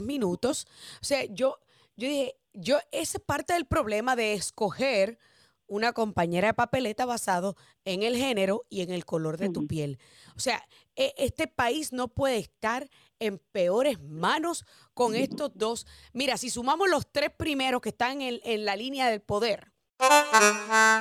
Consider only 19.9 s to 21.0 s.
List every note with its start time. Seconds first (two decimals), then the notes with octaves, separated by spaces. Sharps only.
20.01 C4
20.09 D4
20.33 A3
20.39 G#3
20.68 A3